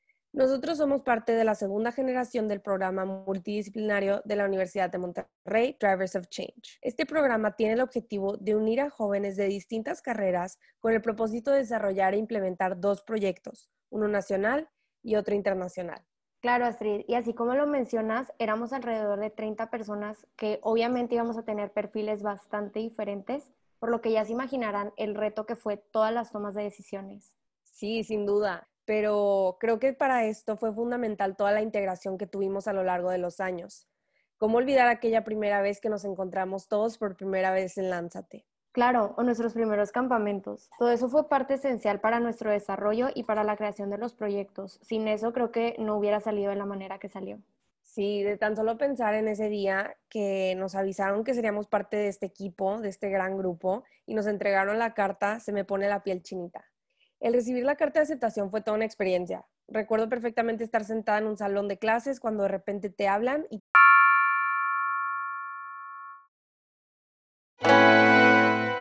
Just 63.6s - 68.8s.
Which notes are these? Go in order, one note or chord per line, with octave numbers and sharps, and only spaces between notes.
C#6 E6 F6 A6 D7
A2 E3 C4 C#4 E4 B4 F#5